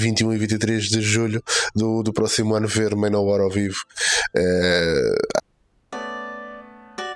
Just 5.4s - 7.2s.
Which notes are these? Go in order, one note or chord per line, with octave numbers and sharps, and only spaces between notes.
A3 B3 C#4 D5
F#4 D5